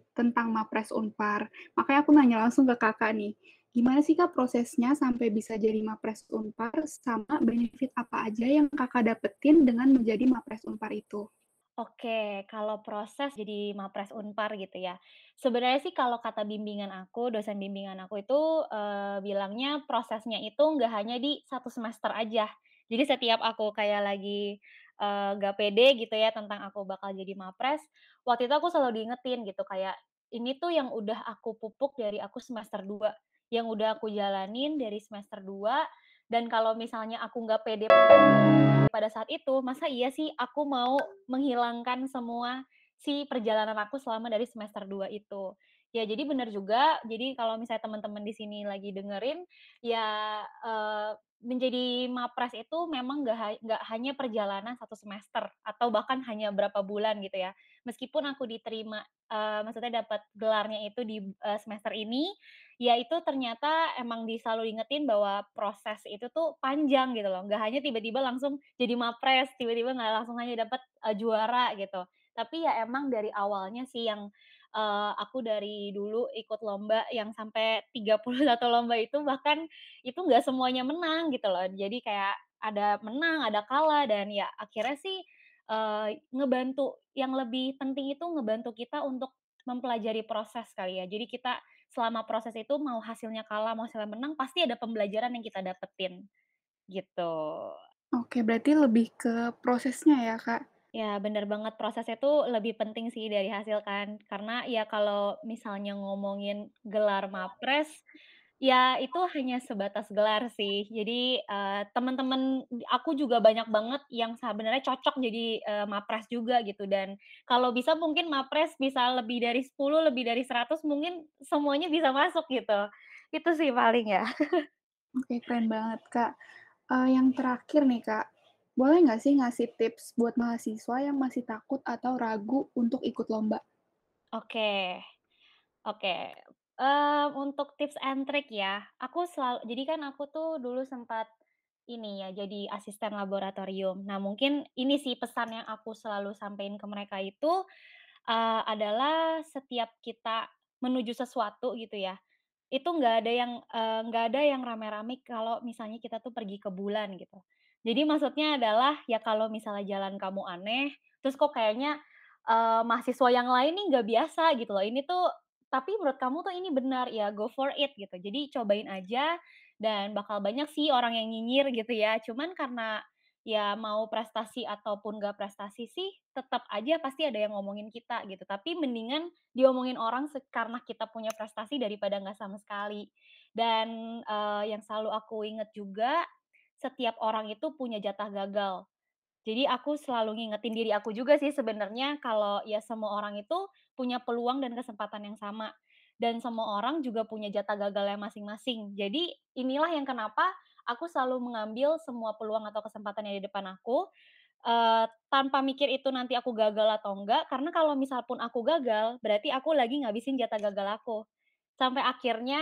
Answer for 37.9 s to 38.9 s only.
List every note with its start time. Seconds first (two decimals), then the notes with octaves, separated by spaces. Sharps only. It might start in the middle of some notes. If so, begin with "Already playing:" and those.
Already playing: C#5 E5
38.10 C#3 G#3 D#4 C#5 E5